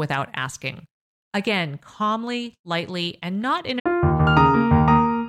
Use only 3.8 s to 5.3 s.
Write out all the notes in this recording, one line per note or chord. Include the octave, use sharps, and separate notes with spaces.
F4
D#2
D#2
F6
C#3 A#5 D#6
A#3
D#2
A#3 A#5 D#6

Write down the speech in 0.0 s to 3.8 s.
without asking. Again, calmly, lightly, and not in